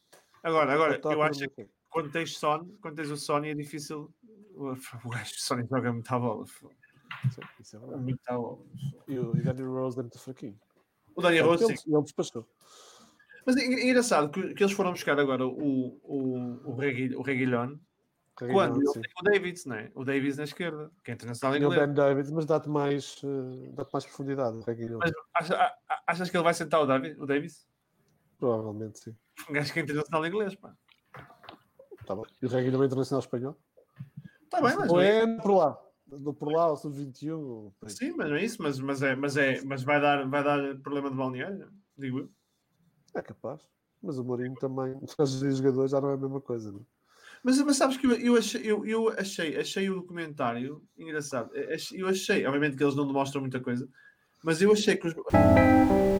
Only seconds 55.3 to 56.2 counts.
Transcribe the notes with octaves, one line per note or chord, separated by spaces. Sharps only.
F2 G#2 C4 D4 E5 G#5
C4 D#4 G5 G#5 B6
G3